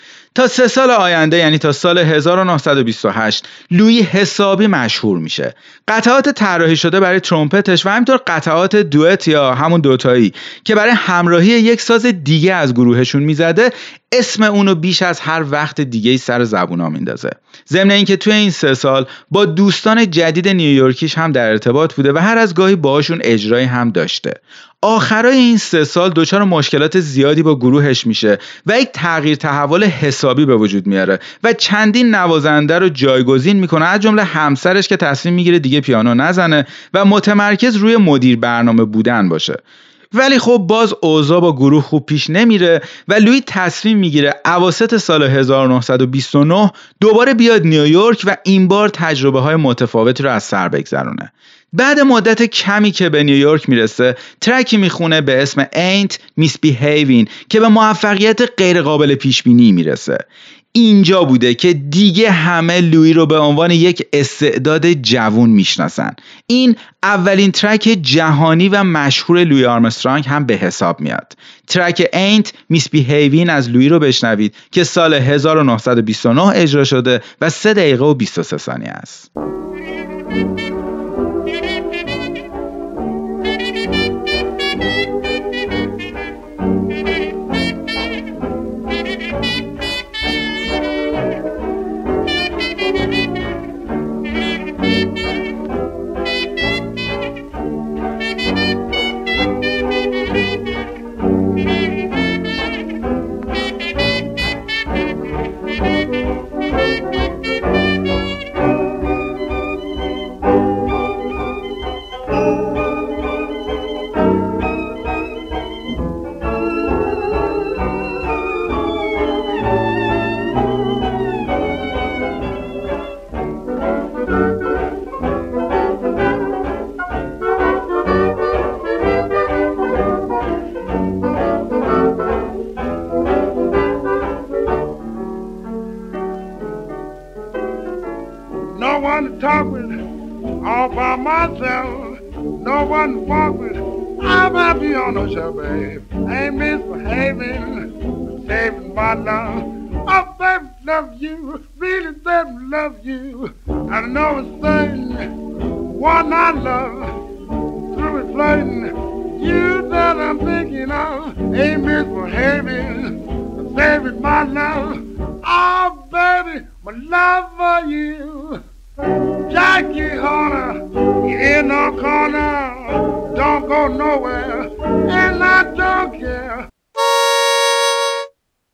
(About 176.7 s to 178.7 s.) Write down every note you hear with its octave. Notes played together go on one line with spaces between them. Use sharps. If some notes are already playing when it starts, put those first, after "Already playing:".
A#4 C#5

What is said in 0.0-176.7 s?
تا سه سال آینده یعنی تا سال 1928 لویی حسابی مشهور میشه. قطعات طراحی شده برای ترومپتش و همینطور قطعات دوئت یا همون دوتایی که برای همراهی یک ساز دیگه از گروهشون می‌زده اسم اونو بیش از هر وقت دیگه سر زبونا میندازه. ضمن اینکه توی این سه سال با دوستان جدید نیویورکیش هم در ارتباط بوده و هر از گاهی باهاشون اجرایی هم داشته. آخرای این سه سال دچار مشکلات زیادی با گروهش میشه و یک تغییر تحول حسابی به وجود میاره و چندین نوازنده رو جایگزین می‌کنه. از جمله همسرش که تصمیم می‌گیره دیگه پیانو نزنه و متمرکز روی مدیر برنامه بودن باشه. ولی خب باز اوضاع با گروه خوب پیش نمیره و لوی تصمیم می‌گیره اواسط سال 1929 دوباره بیاد نیویورک و این بار تجربه های متفاوتی رو از سر بگذرونه. بعد مدت کمی که به نیویورک می‌رسه ترکی می‌خونه به اسم Ain't Misbehaving که به موفقیت غیرقابل پیش بینی می‌رسه. اینجا بوده که دیگه همه لوی رو به عنوان یک استعداد جوون می‌شناسن. این اولین ترک جهانی و مشهور لوی آرمسترانگ هم به حساب میاد. ترک اینت بیهیوین از لوی رو بشنوید که سال 1929 اجرا شده و 3 دقیقه و 23 ثانیه است. No one to talk with, all by myself. No one to walk with. I'm happy on the show, babe. Ain't misbehaving, saving my love. Oh, baby, love you, really, baby, love you. I know it's thing, one I love, through it flirting. You that I'm thinking of, ain't misbehaving, saving my love. Oh, baby, my love for you. Jackie Horner, you in no corner, don't go nowhere, and I don't care.